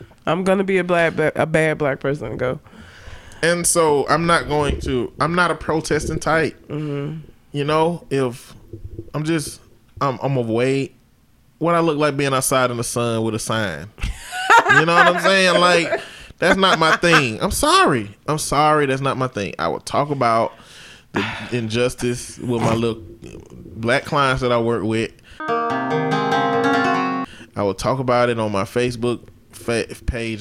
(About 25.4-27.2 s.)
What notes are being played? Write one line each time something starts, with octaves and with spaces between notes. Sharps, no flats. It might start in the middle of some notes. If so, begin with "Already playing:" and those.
Already playing: D#4
A#3
C3
D#3
G#3 C4
C#3 C4
A#2
C#4
C4 F4
F#4
F#3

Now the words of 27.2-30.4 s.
I would talk about it on my Facebook fa- page.